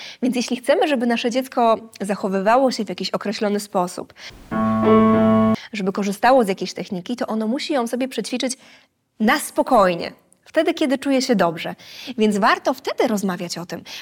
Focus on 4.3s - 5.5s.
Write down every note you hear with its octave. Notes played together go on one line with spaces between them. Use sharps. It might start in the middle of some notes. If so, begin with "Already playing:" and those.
A2
A3 E4
A2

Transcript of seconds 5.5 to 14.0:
żeby korzystało z jakiejś techniki, to ono musi ją sobie przećwiczyć na spokojnie, wtedy, kiedy czuje się dobrze. Więc warto wtedy rozmawiać o tym.